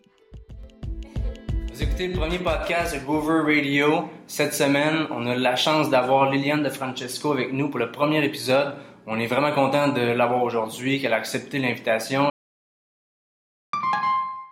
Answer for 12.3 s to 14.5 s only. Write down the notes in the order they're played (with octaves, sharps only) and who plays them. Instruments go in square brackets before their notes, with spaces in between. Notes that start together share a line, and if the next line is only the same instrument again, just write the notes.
[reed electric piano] D6
C6
G#5
C6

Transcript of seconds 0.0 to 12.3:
Vous écoutez le premier podcast de Groover Radio. Cette semaine, on a la chance d'avoir Liliane de Francesco avec nous pour le premier épisode. On est vraiment content de l'avoir aujourd'hui, qu'elle a accepté l'invitation.